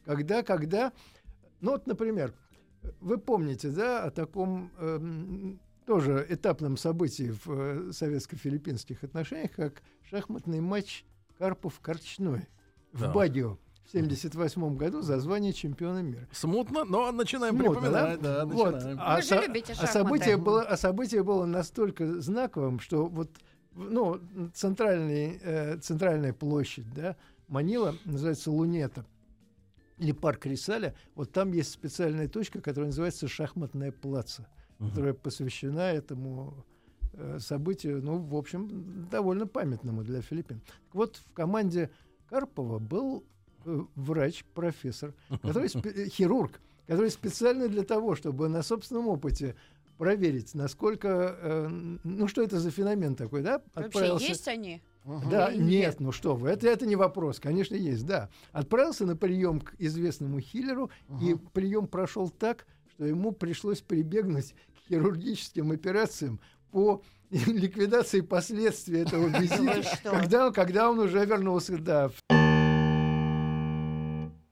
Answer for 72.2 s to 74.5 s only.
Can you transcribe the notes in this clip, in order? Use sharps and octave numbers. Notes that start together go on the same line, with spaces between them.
D#2 A5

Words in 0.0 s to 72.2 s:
Когда, когда... Ну вот, например, вы помните, да, о таком эм, тоже этапном событии в э, советско-филиппинских отношениях, как шахматный матч Карпов-Корчной в да. Бадио в 1978 году за звание чемпиона мира. Смутно, но начинаем Смутно, припоминать. Да? Да, вот. А, Вы со- любите а, событие было, а событие было настолько знаковым, что вот ну, центральный, э, центральная площадь, да, Манила, называется Лунета, или парк Рисаля, вот там есть специальная точка, которая называется Шахматная плаца, угу. которая посвящена этому э, событию, ну, в общем, довольно памятному для Филиппин. Так вот, в команде Карпова был врач, профессор, который э, хирург, который специально для того, чтобы на собственном опыте проверить, насколько, э, ну что это за феномен такой, да? Отправился... Вообще есть они? Да, нет, нет, ну что вы, это, это не вопрос, конечно, есть, да. Отправился на прием к известному хиллеру, uh и прием прошел так, что ему пришлось прибегнуть к хирургическим операциям по ликвидации последствий этого визита, когда, когда он уже вернулся да, в